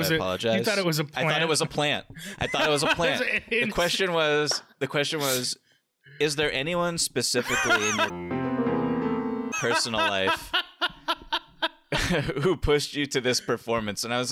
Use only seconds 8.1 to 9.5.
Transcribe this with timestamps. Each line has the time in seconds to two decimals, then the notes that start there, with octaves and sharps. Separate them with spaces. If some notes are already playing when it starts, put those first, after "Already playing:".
Already playing: F2
8.31 C3 C4
8.44 B3
8.58 A#3
8.66 E2 B3
9.02 A3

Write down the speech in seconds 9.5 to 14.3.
personal life who pushed you to this performance? And I was